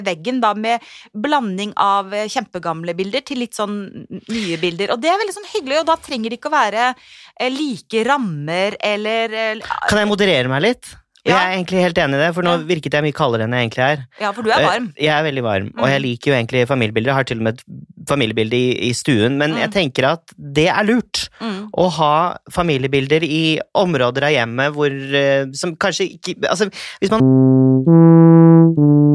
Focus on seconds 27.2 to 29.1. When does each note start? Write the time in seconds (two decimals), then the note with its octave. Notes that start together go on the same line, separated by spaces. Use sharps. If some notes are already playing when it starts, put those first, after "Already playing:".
Already playing: C3
27.87 E3
28.77 D3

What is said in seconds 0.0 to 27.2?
veggen da med blanding av eh, kjempegamle bilder til litt sånn nye bilder. Og det er veldig sånn hyggelig, og da trenger det ikke å være eh, like rammer eller eh, Kan jeg moderere meg litt? Og Ja. jeg er egentlig helt enig i det, for nå Ja. virket jeg mye kaldere enn jeg egentlig er. Ja, for du er varm. Eh, Jeg er veldig varm, og Mm. jeg liker jo egentlig familiebilder. Jeg har til og med et familiebilde i, i stuen, men Mm. jeg tenker at det er lurt. Mm. Å ha familiebilder i områder av hjemmet hvor eh, som kanskje ikke Altså, hvis man